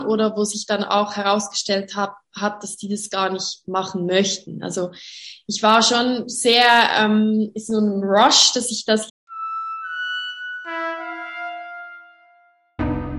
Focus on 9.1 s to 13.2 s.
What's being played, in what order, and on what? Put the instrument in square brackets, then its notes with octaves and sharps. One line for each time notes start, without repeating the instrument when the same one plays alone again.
[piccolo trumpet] E6
F#6
E4
F5
[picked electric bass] F1 C2 [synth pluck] B3 D4 D#4